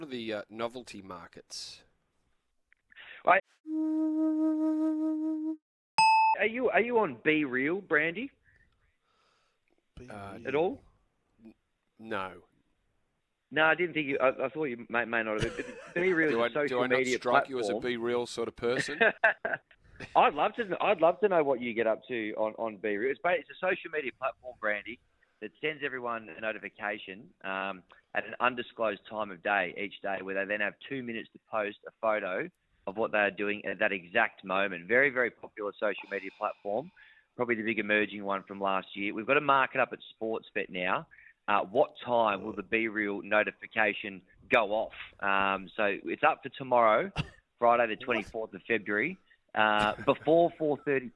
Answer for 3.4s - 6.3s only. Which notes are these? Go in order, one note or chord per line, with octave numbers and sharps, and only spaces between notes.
D#4
A5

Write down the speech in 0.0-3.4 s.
are the uh, novelty markets? Are,